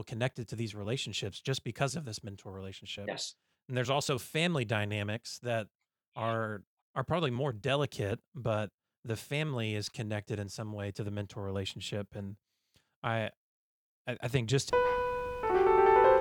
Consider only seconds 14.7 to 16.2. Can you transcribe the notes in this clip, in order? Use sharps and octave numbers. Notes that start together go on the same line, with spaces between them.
B4
A4
F#4
G4
A4
G4
A4
B4
C5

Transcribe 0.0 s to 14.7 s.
connected to these relationships just because of this mentor relationship. Yes. And there's also family dynamics that are are probably more delicate, but the family is connected in some way to the mentor relationship and i i think just